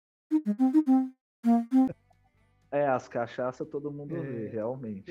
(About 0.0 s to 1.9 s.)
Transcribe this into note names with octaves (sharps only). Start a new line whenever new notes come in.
D#4
G#3
C4
D#4
C4
A#3
C4